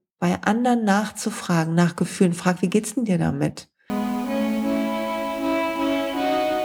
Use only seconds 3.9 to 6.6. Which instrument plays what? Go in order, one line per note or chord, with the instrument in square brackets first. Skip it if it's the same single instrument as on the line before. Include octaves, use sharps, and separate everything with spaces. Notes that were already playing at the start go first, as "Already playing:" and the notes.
Already playing: [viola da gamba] G#3 B3
A3 C#4
C#4 E4
C#4 E4
C#4 E4
D#4 F#4